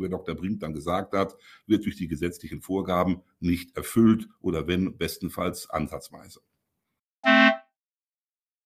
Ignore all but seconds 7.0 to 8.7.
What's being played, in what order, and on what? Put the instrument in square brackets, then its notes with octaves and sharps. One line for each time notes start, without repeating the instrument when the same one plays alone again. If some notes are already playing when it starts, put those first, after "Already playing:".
[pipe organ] A3 C4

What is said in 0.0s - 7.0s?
wie Dr. Brink dann gesagt hat, wird durch die gesetzlichen Vorgaben nicht erfüllt oder wenn bestenfalls ansatzweise.